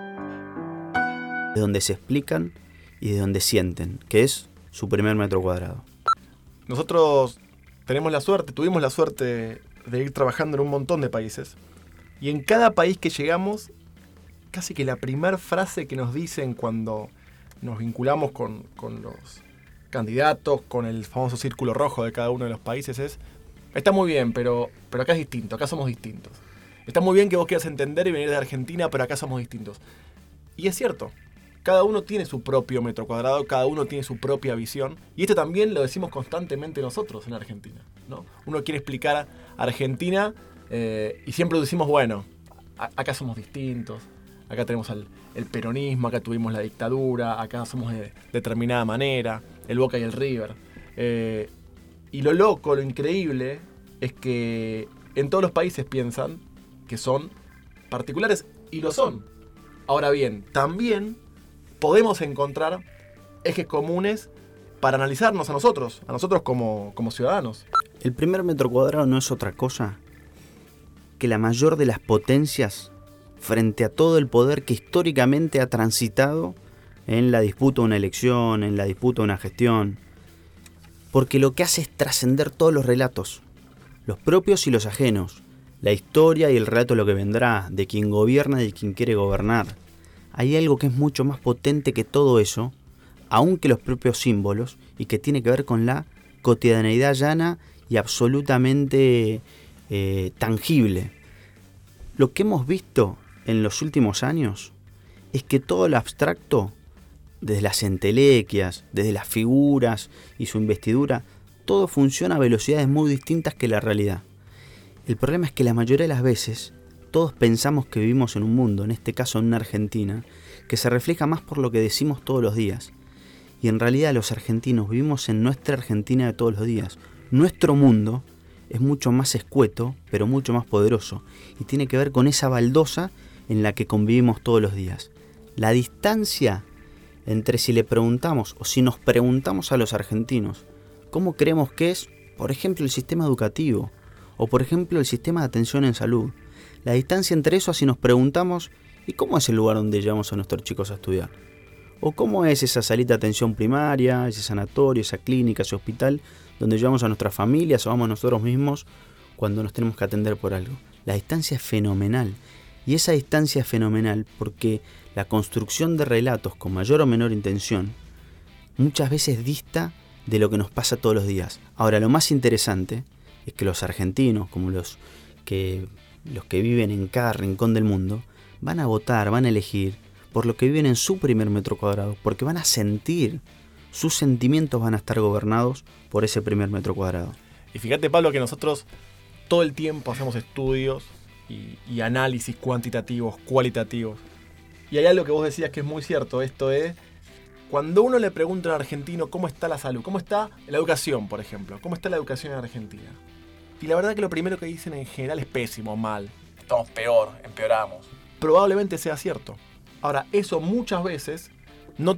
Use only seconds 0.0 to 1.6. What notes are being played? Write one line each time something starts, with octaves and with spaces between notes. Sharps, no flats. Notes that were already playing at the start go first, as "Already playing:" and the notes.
Already playing: G3 G5 G6
G1
E3
B3 F#5 F#6